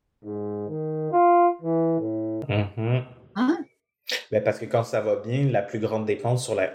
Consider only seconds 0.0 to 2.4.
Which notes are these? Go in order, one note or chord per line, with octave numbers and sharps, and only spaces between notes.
G#2
D#3
F4
E3
A2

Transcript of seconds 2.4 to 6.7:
Mm-hmm. Hein? Ben, parce que quand ça va bien, la plus grande dépense sur la.